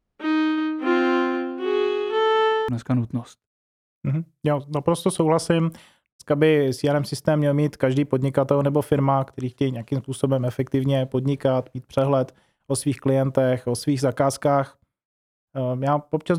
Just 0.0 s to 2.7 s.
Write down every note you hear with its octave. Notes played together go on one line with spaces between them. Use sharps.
D#4
C4 F4
F#4 G#4
A4